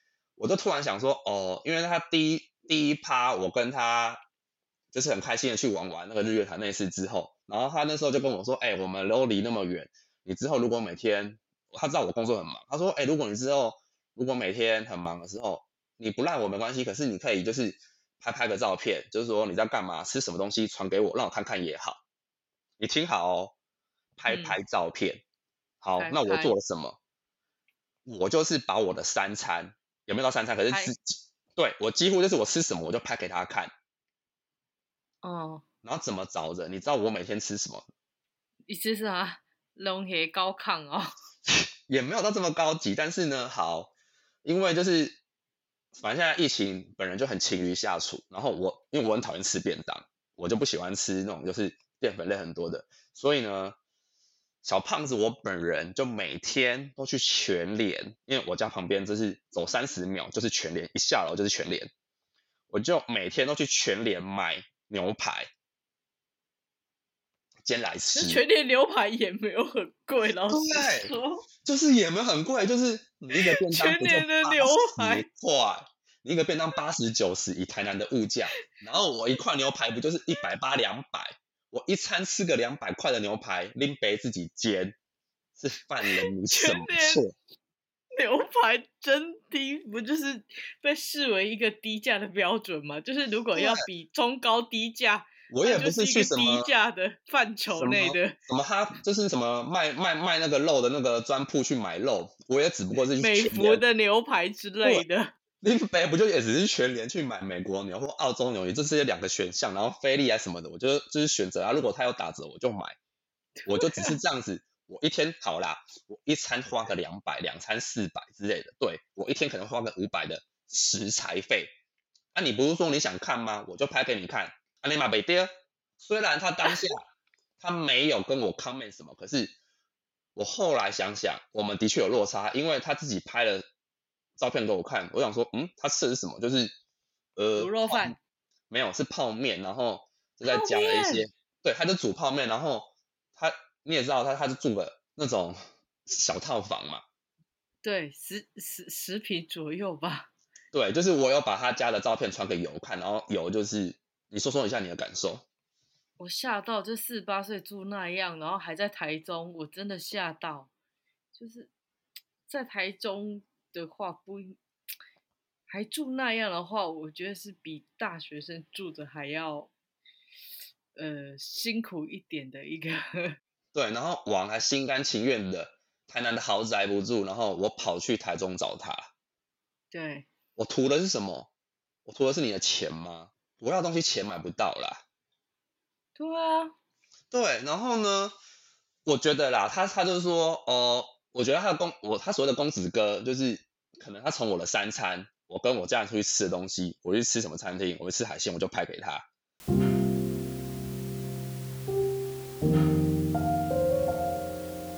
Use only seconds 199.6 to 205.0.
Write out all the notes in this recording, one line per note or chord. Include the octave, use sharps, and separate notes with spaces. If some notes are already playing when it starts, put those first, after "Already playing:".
C2 C3 G3 A#3 F4
G4
F2 D#3 A#3
F5
C5
C#5
F5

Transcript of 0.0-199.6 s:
我就突然想说，哦，因为他第一第一趴我跟他就是很开心的去玩玩那个日月潭那次之后，然后他那时候就跟我说，哎，我们都离那么远，你之后如果每天他知道我工作很忙，他说，哎，如果你之后如果每天很忙的时候，你不赖我没关系，可是你可以就是。拍拍个照片，就是说你在干嘛，吃什么东西，传给我，让我看看也好。你听好哦，拍拍照片。好，那我做了什么？我就是把我的三餐有没有到三餐？可是自己对我几乎就是我吃什么我就拍给他看。哦。然后怎么着着？你知道我每天吃什么？你吃啥？龙虾高亢哦。也没有到这么高级，但是呢，好，因为就是。反正现在疫情本人就很勤于下厨，然后我因为我很讨厌吃便当，我就不喜欢吃那种就是淀粉类很多的，所以呢，小胖子我本人就每天都去全联，因为我家旁边就是走三十秒就是全联，一下楼就是全联，我就每天都去全联买牛排煎来吃。全联牛排也没有很贵，老实说。就是也没有很贵，就是你一个便当不就八十块？你一个便当八十九十，以台南的物价，然后我一块牛排不就是一百八两百？我一餐吃个两百块的牛排，拎杯自己煎，是犯人你什么错？牛排真低，不就是被视为一个低价的标准吗？就是如果要比中高低价，我也不是去什么低价的范畴内的什么他就是什么卖卖卖那个肉的那个专铺去买肉，我也只不过是去美全联孚的牛排之类的。林北不就也只是全联去买美国牛或澳洲牛，也就这些两个选项，然后菲力啊什么的，我就就是选择啊，如果他有打折我就买，我就只是这样子。我一天好啦，我一餐花个两百，两餐四百之类的，对我一天可能花个五百的食材费。啊，你不是说你想看吗？我就拍给你看。啊，尼玛北爹，虽然他当下 他没有跟我 comment 什么，可是 我后来想想，我们的确有落差，因为他自己拍了照片给我看，我想说，嗯，他吃的是什么？就是呃卤肉饭泡没有是泡面，然后就在泡加了一些面，对，他就煮泡面，然后他你也知道他他是住的那种小套房嘛，对，十十十平左右吧。对，就是我有把他家的照片传给友看，然后友就是你说说一下你的感受。我吓到，就四十八岁住那样，然后还在台中，我真的吓到。就是在台中的话，不应还住那样的话，我觉得是比大学生住的还要呃辛苦一点的一个。对，然后王还心甘情愿的，台南的豪宅不住，然后我跑去台中找他。对，我图的是什么？我图的是你的钱吗？我要的东西钱买不到啦。对啊，对，然后呢，我觉得啦，他他就是说，哦、我觉得他的公我他所谓的公子哥，就是可能他从我的三餐，我跟我家人出去吃的东西，我去吃什么餐厅，我去吃海鲜，我就拍给他。